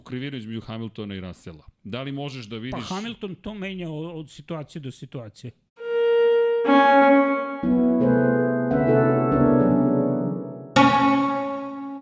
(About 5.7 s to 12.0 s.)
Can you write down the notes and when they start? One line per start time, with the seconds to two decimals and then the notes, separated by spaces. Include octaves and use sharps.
5.80 A#4
6.66 C#4
7.63 F#3 B3 E4
8.00 C3 A3 G#4 B4 C5
8.71 D3 C#4 B4 E5 F#5
8.87 C3 E4 F#4 A4 F#5
9.32 C#3 G3 B3 D4 A#4 C#5
9.60 E3 F#3 G#4
10.76 C#4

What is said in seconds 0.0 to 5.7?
krivinu između Hamiltona i Russella. Da li možeš da Pa vidiš... Hamilton to menja od, situacije do situacije.